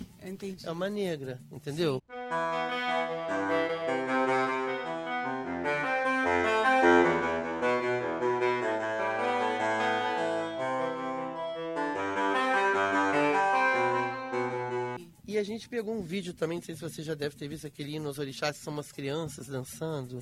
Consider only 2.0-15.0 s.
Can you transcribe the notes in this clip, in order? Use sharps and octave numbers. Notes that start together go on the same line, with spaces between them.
B3
E3
B3
B3
E3
E3
G2
E3
E3
C3
C3
C3
C3
B3
E3
B3
C3
F2
D3
C4
C4
F2
A3
C4
F2
E2
E2
E2
B2
B2
E2
B2
B2
A2
A2
G3
B3
A2
A2
B3
A2
E3
E4
C3
E3
C3
E3
E4
E3
D3
G2
G2
C4
G3
G2
G2
D3
G3
C4
B2
C4
C4
B2
B2
B2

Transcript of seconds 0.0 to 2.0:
Entendi. É uma negra, entendeu?